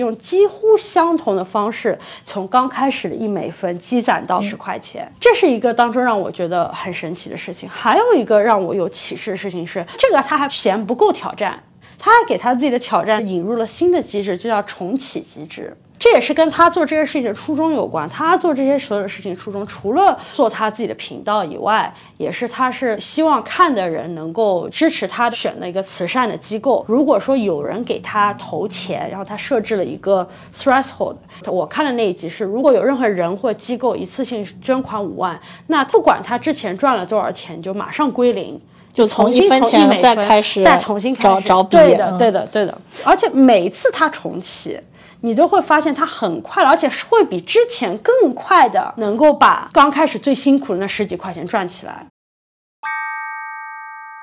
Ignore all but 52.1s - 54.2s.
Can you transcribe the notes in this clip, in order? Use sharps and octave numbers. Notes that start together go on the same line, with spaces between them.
A5 D6 D#6 G6 A#6 C#7